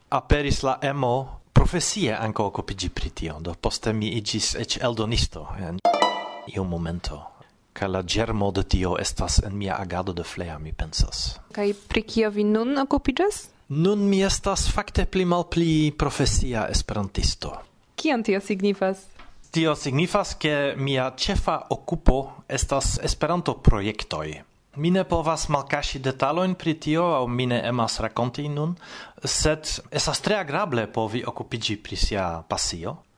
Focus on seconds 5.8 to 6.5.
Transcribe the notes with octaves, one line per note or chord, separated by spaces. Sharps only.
F5
D5
B5